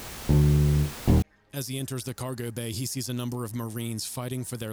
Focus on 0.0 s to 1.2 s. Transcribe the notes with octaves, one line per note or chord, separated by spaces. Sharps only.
D2
D#1 D#2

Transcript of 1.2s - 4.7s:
As he enters the cargo bay, he sees a number of Marines fighting for their